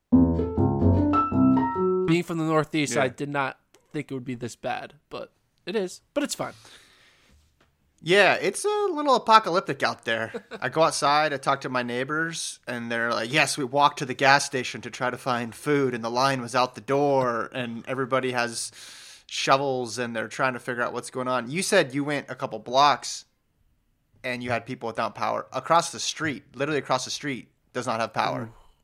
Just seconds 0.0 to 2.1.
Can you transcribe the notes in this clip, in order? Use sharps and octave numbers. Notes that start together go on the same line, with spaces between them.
E2
A4
C#2
F#1
D4
E6
C2
A#5
F#3